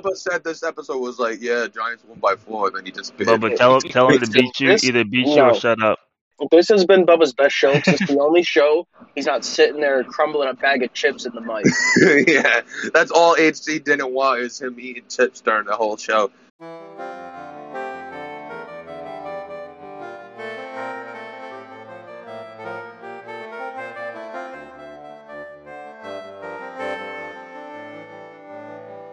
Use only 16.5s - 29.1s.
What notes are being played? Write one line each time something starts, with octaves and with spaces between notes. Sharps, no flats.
E3 E4
G3
C4 F4
F2
D3
A3
C4 G4
F2
D3 A4
A3
E2 A#4
E2 D5
D3 E5
G3 E5
E2 D5
E2
D5
D3
G3
A#2 F4
A#2
A3 A4
C4
A#2 A#4
A#2
A#4
A3 A4
C4
A4
A2 G4
A2 A4
F3 C5
A#3 D5
A2 E5
A2
A4
F3 A#4
A#3
A#2 G4
A#2
A4
A3
A#4
C4
A#2 C5
A#2 D5
A3 E4
C4 F4
D2 C5
D2
E5
D3
E5
A3
D2 D5
D2
D3 C5
A3
G2 E5
G2
F3 A#4
C4
G2 A4
G2
F3
C4
D4
A2
E3
G3
D4
A2
E3
G3